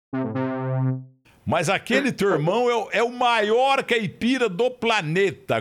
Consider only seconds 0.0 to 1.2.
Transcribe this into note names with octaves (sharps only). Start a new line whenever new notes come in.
C3
A2
C3